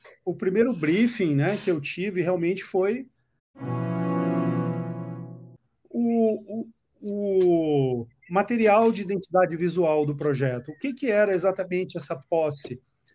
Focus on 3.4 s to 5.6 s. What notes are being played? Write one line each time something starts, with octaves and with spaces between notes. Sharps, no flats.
B2 E3 F3 C#4